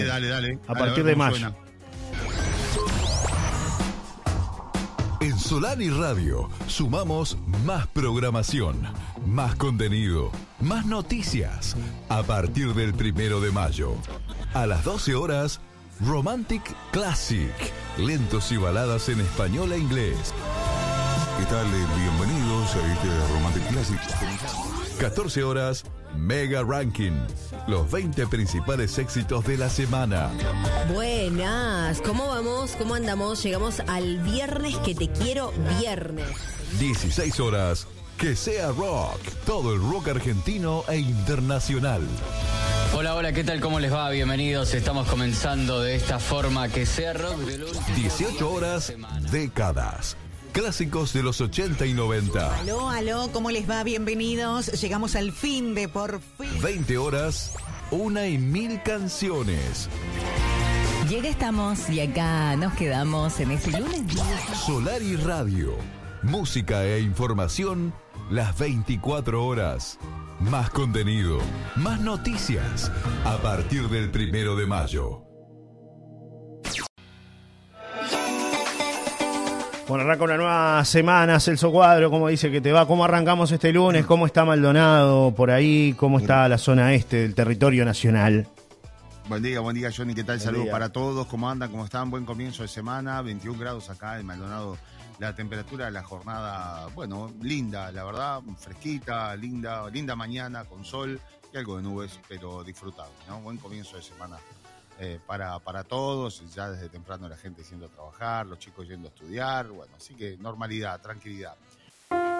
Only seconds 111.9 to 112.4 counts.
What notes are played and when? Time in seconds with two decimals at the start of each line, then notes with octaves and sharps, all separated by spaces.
112.11 F4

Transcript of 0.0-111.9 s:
Dale, dale. A partir de mayo. En Solani Radio sumamos más programación, más contenido, más noticias. A partir del primero de mayo. A las 12 horas, Romantic Classic. Lentos y baladas en español e inglés. ¿Qué tal? Bienvenidos a este Romantic Classic. 14 horas, Mega Ranking. Los 20 principales éxitos de la semana. Buenas, ¿cómo vamos? ¿Cómo andamos? Llegamos al viernes que te quiero viernes. 16 horas, que sea rock. Todo el rock argentino e internacional. Hola, hola, ¿qué tal? ¿Cómo les va? Bienvenidos. Estamos comenzando de esta forma que sea rock. 18 horas, décadas clásicos de los 80 y 90. Aló, aló, ¿cómo les va? Bienvenidos. Llegamos al fin de por fin. 20 horas, una y mil canciones. Llega estamos y acá nos quedamos en este lunes. Solar y Radio. Música e información las 24 horas. Más contenido, más noticias. A partir del primero de mayo. Bueno, arranca una nueva semana, Celso Cuadro, ¿cómo dice que te va? ¿Cómo arrancamos este lunes? ¿Cómo está Maldonado por ahí? ¿Cómo está la zona este del territorio nacional? Buen día, buen día Johnny, ¿qué tal? Saludos para todos, ¿cómo andan? ¿Cómo están? Buen comienzo de semana, 21 grados acá en Maldonado. La temperatura de la jornada, bueno, linda, la verdad, fresquita, linda, linda mañana con sol y algo de nubes, pero disfrutable, ¿no? Buen comienzo de semana eh, para, para todos, ya desde temprano la gente yendo a trabajar, los chicos yendo a estudiar, bueno, así que normalidad, tranquilidad.